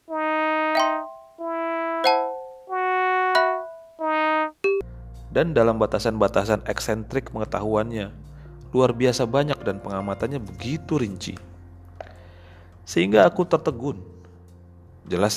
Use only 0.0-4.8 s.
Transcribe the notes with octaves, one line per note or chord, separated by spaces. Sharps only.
D#4
E5 G5 C6
E4
C5 F#5 A5
F#4
E5 B5 F#6
D#4
G4